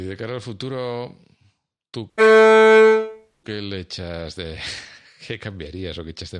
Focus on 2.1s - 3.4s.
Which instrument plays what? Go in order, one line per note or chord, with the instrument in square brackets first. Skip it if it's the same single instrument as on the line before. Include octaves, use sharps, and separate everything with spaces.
[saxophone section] A3